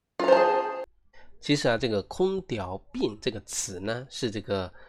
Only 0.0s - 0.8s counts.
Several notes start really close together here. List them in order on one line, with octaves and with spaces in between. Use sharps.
F4 A#5 C5 A5 G#4